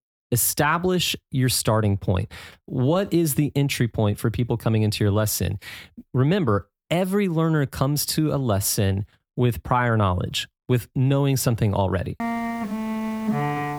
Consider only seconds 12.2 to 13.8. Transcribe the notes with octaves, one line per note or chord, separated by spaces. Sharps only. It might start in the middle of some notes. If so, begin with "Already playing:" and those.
Already playing: A#3
A3
D3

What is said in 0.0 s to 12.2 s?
establish your starting point. What is the entry point for people coming into your lesson? Remember, every learner comes to a lesson with prior knowledge, with knowing something already.